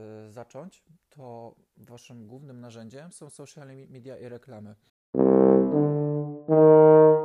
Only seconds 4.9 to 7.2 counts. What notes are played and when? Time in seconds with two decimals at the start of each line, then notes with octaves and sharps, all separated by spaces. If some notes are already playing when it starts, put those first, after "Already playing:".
5.14 C2
5.73 D3
6.49 D#3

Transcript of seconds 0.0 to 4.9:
y, zacząć, to waszym głównym narzędziem są social media i reklamy.